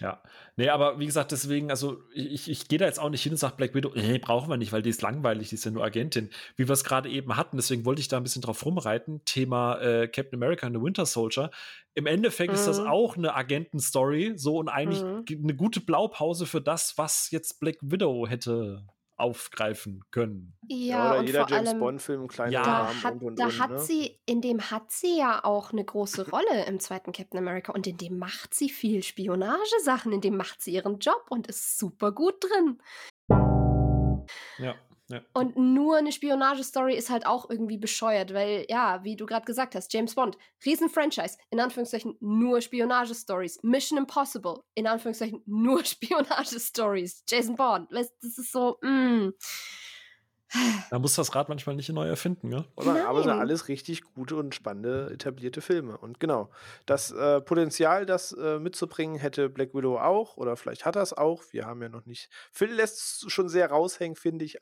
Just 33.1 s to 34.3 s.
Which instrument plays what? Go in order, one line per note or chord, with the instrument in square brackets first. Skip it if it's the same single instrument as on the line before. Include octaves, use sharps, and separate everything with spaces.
[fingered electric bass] C2 B2 D3 G3